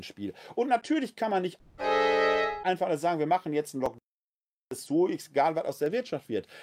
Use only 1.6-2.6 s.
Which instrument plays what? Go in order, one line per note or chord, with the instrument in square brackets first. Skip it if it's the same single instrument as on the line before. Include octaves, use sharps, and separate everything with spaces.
[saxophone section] G3 D4 A4 [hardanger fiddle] G#4 [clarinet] C5 [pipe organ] D#5 E5